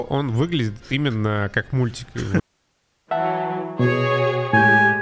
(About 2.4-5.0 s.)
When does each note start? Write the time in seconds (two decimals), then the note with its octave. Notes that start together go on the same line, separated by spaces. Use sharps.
3.11 E3 F#3 E5 F#5 A5
3.79 B2 F#4 G#4 C#5
4.53 A2 G#3 G4 G#5 G6